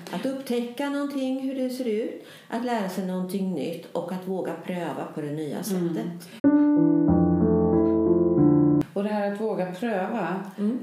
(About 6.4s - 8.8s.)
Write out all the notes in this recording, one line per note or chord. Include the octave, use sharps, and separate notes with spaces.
D4
E3
F2
A3
E4
F3
D3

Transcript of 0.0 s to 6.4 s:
Att upptäcka någonting, hur det ser ut, att lära sig någonting nytt och att våga pröva på det nya sättet.